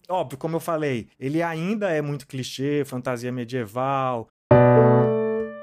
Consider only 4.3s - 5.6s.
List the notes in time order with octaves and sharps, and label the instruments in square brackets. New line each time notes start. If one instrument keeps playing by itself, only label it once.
[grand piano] B2 D5
A3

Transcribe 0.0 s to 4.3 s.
Óbvio, como eu falei, ele ainda é muito clichê, fantasia medieval.